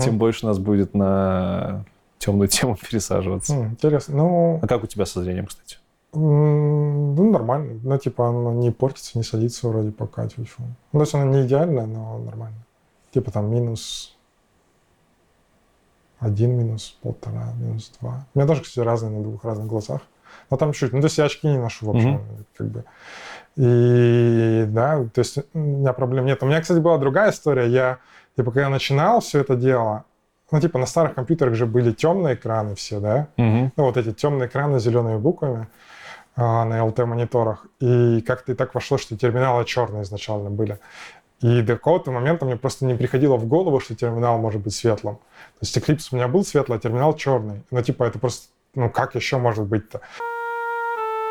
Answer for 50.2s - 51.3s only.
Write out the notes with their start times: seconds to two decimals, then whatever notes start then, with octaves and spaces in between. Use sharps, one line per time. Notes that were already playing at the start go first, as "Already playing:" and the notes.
Already playing: A#4
50.97 A4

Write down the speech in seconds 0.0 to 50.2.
тем больше нас будет на темную тему пересаживаться. М, Интересно. Ну, А как у тебя со зрением, кстати? ну, нормально. Ну, типа, оно не портится, не садится вроде пока. тьфу-тьфу. Ну, то есть она не идеальная, но нормально. Типа там минус один, минус полтора, минус два. У меня тоже, кстати, разные на двух разных глазах. Но там чуть. Ну, то есть я очки не ношу вообще. Мгм. Как бы. И да, то есть у меня проблем нет. У меня, кстати, была другая история. Я, типа, когда начинал все это дело, ну, типа, на старых компьютерах же были темные экраны все, да? Мгм. ну, вот эти темные экраны с зелеными буквами а, на LT-мониторах. И как-то и так вошло, что терминалы черные изначально были. И до какого-то момента мне просто не приходило в голову, что терминал может быть светлым. То есть Eclipse у меня был светлый, а терминал черный. Ну, типа, это просто, ну, как еще может быть-то?